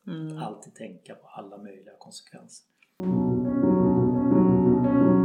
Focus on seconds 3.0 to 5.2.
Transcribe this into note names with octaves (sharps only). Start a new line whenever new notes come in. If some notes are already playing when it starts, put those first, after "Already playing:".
Already playing: F#3
B2
B2
C#4
F#3
B2
B2
C#4
F#3
B2
B2
C#4
F#3